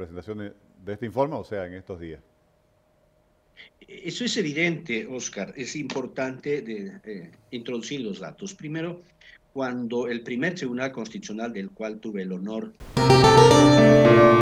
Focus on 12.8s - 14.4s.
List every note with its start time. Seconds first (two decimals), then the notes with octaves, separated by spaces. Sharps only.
12.97 C3 A#4
13.10 G4
13.24 C3 A4
13.37 A#4
13.50 D4 D5
13.77 A3
14.05 A#2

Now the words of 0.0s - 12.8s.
presentación de, este informe, o sea, en estos días. Eso es evidente, Oscar. Es importante de, eh, introducir los datos. Primero, cuando el primer Tribunal Constitucional del cual tuve el honor